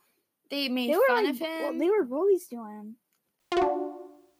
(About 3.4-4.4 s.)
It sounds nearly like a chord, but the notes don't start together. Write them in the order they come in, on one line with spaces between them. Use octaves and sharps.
F4 F#4 D4